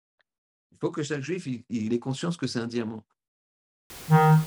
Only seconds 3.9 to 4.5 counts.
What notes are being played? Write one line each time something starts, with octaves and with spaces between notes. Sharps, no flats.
D#3